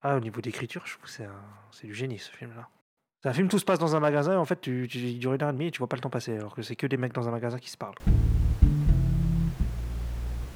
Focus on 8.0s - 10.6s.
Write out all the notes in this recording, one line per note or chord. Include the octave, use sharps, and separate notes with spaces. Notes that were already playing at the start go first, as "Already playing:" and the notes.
D1 A1
D3 A#3
F1 E3
A#1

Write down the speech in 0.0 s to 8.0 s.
Ah, au niveau d'écriture, je trouve que c'est du génie ce film-là. C'est un film, tout se passe dans un magasin, et en fait, tu, tu, il dure une heure et demie et tu vois pas le temps passer, alors que c'est que des mecs dans un magasin qui se parlent.